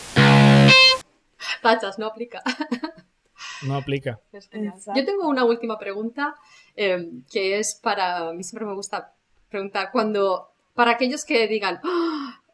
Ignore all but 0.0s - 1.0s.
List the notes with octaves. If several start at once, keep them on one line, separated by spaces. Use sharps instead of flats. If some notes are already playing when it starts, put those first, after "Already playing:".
C#2
C5